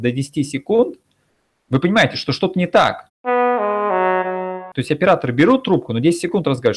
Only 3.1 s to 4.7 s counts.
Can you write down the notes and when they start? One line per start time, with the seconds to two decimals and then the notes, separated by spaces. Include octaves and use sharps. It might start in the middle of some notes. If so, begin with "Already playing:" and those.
3.26 B3
3.59 G#3
3.91 F#3
4.24 F#3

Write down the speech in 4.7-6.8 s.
То есть операторы берут трубку, но 10 секунд разговаривают.